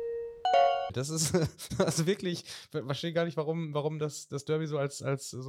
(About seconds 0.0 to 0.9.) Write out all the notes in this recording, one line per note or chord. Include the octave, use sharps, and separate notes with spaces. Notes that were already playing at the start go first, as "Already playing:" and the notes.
Already playing: A#4
F#5
C#5 F5